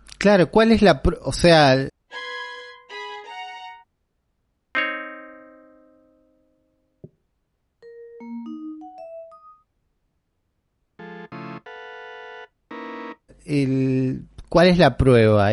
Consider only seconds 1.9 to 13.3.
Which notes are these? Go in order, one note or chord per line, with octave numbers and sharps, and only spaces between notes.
B4 B5 C6 G#6
G#4 B5
F#5 A#5
C4 D#4 C#5
A#4
A#3
D#4
F#5
E5
D#6
F3 G#3 A4
C#3 F3 A3 E4 C6 D#6
A4 B4 F5 F#5
A#3 C#4 D#4 E4 A#4 B4